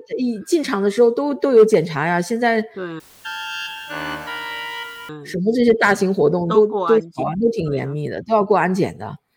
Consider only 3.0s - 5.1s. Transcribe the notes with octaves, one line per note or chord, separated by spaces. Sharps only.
A5 F6 G6 G#6
D#2 D4 F#6
A#4 B5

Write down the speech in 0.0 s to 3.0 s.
一进场的时候都都有检查呀。现在对